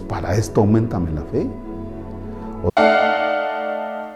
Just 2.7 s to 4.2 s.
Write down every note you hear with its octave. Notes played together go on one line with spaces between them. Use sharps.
A3 D#4 A4 D5 F5 F#5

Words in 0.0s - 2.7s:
para esto aumentame la fe. O